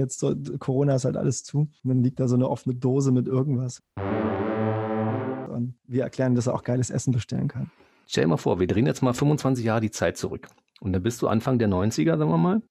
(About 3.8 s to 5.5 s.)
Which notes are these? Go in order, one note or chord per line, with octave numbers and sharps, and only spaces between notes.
G2
A2
G2
A2
C3